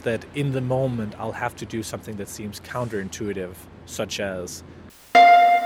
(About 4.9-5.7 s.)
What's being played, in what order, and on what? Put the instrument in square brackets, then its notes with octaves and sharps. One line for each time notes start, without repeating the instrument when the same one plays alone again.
[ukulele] F5